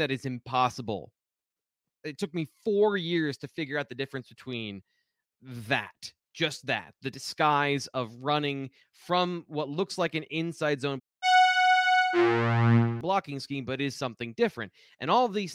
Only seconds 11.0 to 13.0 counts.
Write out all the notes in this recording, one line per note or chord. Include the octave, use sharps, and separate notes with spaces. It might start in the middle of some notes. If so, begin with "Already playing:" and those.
F#5
A#2